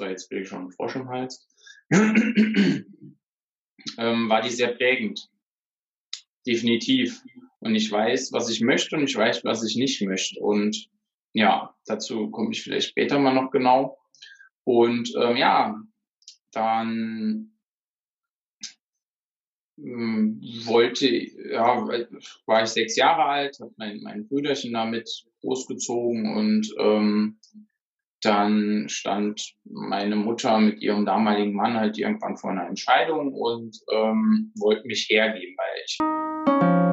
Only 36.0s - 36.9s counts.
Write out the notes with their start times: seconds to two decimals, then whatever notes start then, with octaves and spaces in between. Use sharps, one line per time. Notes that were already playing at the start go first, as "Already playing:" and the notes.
Already playing: D#4
36.47 C#4
36.61 F3